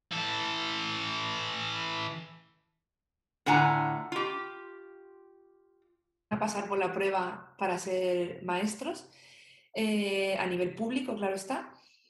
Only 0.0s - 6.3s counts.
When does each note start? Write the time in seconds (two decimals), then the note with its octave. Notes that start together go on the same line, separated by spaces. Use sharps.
0.12 E3 A4
3.46 A2 D3 F4 F#5 G#5 A#5
4.12 F4 G4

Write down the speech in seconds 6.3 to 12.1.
a pasar por la prueba para ser maestros, eh, a nivel público, claro está.